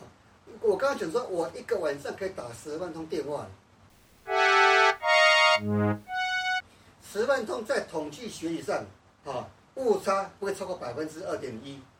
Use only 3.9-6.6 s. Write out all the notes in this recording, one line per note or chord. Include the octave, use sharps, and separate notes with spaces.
G4 A4 E5 F#5 G#5
D#5 F5 A#5 C#6
G#2 G#3
F#5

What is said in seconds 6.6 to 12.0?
十万通在统计学以上，哈。误差不会超过百分之二点一，